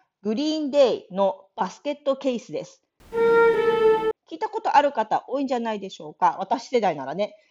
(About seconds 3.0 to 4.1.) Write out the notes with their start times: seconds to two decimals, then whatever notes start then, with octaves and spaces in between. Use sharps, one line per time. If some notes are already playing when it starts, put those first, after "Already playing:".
3.15 A#4
3.57 A4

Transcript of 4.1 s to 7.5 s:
聞いたことある方多いんじゃないでしょうか。私世代ならね。